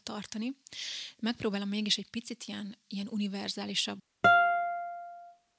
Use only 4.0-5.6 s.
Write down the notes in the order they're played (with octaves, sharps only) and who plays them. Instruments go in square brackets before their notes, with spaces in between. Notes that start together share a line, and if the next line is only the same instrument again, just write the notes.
[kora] F5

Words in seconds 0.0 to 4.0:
tartani. Megpróbálom mégis egy picit ilyen, ilyen univerzálisabb